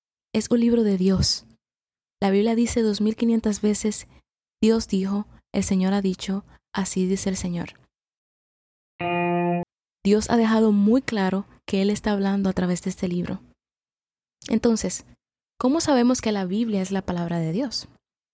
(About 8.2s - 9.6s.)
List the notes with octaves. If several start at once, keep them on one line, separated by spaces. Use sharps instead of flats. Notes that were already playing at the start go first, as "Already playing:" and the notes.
F3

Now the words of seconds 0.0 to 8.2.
Es un libro de Dios. La Biblia dice 2500 veces, Dios dijo, el Señor ha dicho, así dice el Señor.